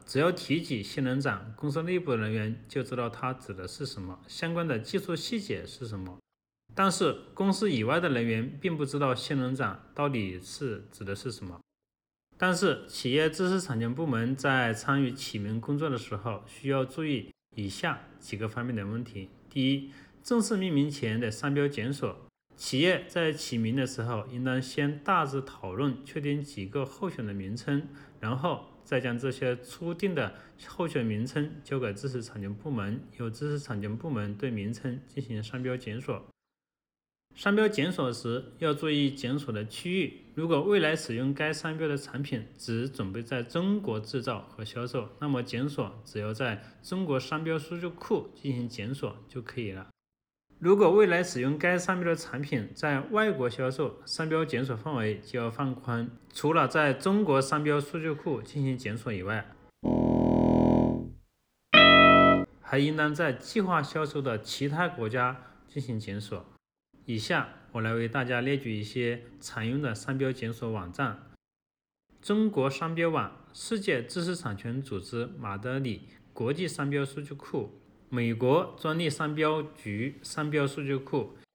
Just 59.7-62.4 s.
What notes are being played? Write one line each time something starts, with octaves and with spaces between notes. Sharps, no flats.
E1
F#1 D#5 E5